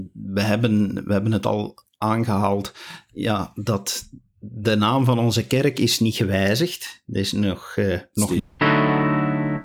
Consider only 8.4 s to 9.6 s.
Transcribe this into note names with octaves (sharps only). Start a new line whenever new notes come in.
D3 F#3 A3 D#4 E4 F#4